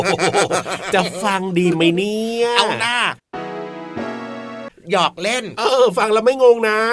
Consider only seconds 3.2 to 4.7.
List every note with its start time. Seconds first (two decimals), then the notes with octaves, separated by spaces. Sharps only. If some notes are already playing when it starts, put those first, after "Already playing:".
3.33 D#3 F#3 B3 D#4 E4 F#4 G#4
3.96 B2 A#3 C#4 C#5 E5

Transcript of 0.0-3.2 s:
จะฟังดีไหมเนี่ยเอาหน้า